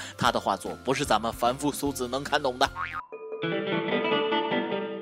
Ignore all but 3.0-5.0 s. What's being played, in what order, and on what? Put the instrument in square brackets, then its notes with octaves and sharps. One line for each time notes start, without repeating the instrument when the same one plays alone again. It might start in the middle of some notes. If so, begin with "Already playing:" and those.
Already playing: [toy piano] B5
A4
A4
[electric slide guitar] E3
[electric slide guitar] G3 [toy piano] A4
[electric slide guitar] G3
[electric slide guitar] E3 A3 [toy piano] A4
[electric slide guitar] A3
[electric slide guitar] G3 B3 [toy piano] A4
[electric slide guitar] E4
[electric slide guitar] A3 D4 [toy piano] A4
[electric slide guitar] A3 D4 [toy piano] E4
[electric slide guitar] G3 B3 [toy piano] E4
[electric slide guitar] G3 [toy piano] A4